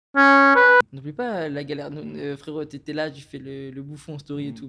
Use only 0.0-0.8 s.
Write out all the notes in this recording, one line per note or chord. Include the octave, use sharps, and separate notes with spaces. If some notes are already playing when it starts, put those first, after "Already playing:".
C#4
B4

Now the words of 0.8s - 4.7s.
N'oublie pas la galère. Frérot, t'étais là, tu fais le, le bouffon story et tout.